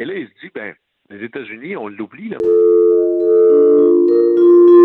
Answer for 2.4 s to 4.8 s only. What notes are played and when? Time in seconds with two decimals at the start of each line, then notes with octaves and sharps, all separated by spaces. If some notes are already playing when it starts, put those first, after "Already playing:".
Already playing: F4 A4
2.61 F4
2.90 D#5
3.20 A4
3.50 D4
3.78 F4
4.08 A#4
4.37 F4
4.68 F4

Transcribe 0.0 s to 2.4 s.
là, il se dit, ben, les États-Unis, on l'oublie, là,